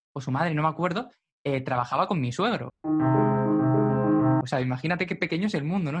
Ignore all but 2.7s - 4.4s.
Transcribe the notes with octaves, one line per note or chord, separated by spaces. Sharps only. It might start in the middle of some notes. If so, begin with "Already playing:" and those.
D#3
C3
G#3
C4
D#3
C3
G#3
C4
D#3
C3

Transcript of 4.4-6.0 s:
O sea, imagínate qué pequeño es el mundo, ¿no?